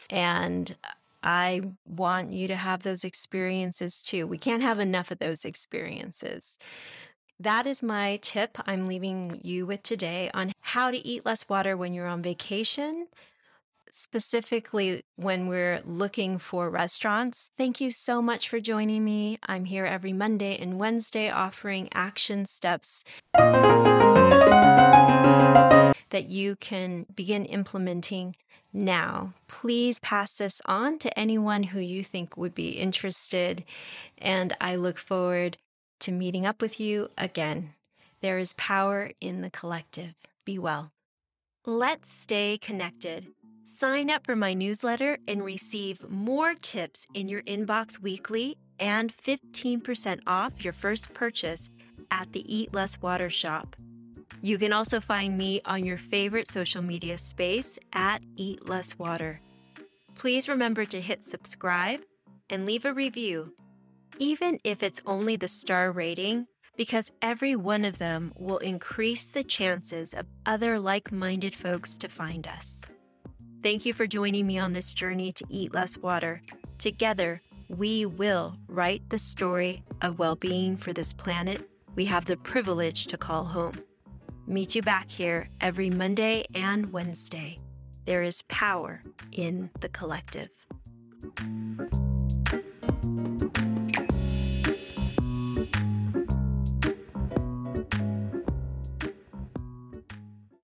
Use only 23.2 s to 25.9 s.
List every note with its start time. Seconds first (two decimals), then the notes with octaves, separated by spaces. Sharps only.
23.34 F5
23.38 A#2 D#5
23.53 C4 C5
23.63 G#4
23.69 A#2 A#4
23.85 C4 G#4
24.00 G#3 A#4
24.15 F#2 C5
24.31 C#4 C#5
24.41 D#5
24.47 G#3 F#5
24.62 C#3 F#5
24.77 C4 F#5
24.93 C#3 G#5
25.08 C4
25.24 C#3
25.39 C4
25.55 C4 F5
25.71 C#3 D#5